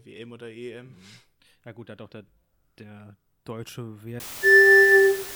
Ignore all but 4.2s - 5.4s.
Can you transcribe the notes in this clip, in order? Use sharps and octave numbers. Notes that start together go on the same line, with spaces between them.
G4 A6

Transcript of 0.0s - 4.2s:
WM oder EM. Ja gut, da hat auch der, der deutsche, wer